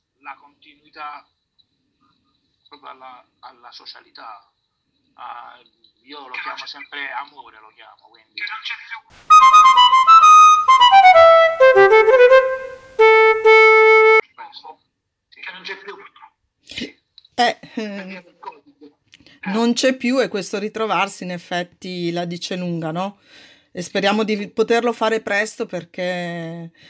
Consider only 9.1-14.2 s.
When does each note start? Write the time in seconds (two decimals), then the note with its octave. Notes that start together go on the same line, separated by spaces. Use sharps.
9.30 D#6
9.41 C6
9.53 D#6
9.64 C6
9.76 B5
9.92 C6
10.07 E6
10.22 D#6
10.68 C6
10.80 B5
10.92 G5
11.03 F#5
11.14 E5
11.60 C5
11.75 G4
11.90 A4
12.07 A4
12.12 C5
12.18 B4
12.30 C5
12.99 A4
13.44 A4